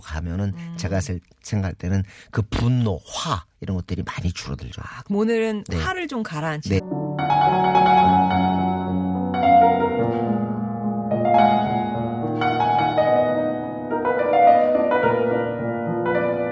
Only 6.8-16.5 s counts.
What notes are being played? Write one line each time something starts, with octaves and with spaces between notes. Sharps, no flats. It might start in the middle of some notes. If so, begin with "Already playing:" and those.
Already playing: F#3 D4
D3
D4 F#5
G#5
F#5
F#3
G#5
F#5
F#3 G#5
F#5
G#5
F#2
F#5
F#2 F#5
F#3
F#2
B3
F#5
F#2 F5
A#4
B3
A#4
A#2
G#3
G#3
G#3
A#2 D#5
F5
G#5
G#3 F#5
A#2
A#2
D#3
F#5
D#4
G#5
D#3 F#5
D#5
B3
D#5
D#4
B3
D#4 A#4
B4
D#4 D5
F5
B3 D#5
D4 D5
B4
A#2 A#4
D4
A#2
F3
B4
B3 D5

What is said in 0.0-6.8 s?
가면은 음. 제가 세- 생각할 때는 그 분노, 화 이런 것들이 많이 줄어들죠. 아, 그럼 오늘은 네. 화를 좀 가라앉히는